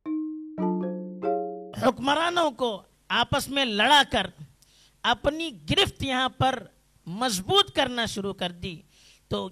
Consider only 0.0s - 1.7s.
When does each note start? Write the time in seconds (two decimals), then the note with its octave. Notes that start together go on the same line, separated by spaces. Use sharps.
0.06 D#4
0.58 F#3 D4 F4 A4 A5
0.81 F#4 C5
1.22 E4 G4 G#4 C#5 F5